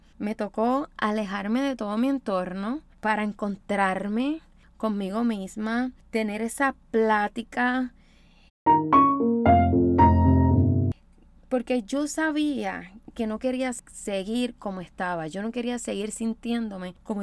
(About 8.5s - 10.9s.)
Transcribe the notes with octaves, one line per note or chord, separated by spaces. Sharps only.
D#3 A#5
C#4 C#6
A#3
F1 F5
F2
F1 A#5
C3
G1